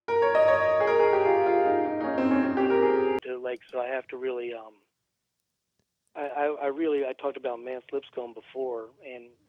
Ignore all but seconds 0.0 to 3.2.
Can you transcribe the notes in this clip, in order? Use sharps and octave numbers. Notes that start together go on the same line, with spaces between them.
A#4
C#5
D#5
C#5
G#4
A#4
G#4
G4
F4
F4
D#4
D#4
D#4
C#4
C4
C#4
C4
G4
A#4
G#4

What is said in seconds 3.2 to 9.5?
to like. So I have to really um, I, I, I really I talked about Mance Lipscomb before, and